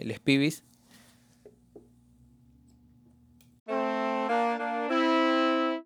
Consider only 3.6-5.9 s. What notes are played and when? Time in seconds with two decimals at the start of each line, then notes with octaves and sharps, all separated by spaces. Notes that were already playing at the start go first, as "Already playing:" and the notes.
3.69 A3 C4
4.29 A#3 D4
4.59 A#3 D4
4.89 C4 E4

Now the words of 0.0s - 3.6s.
les pibis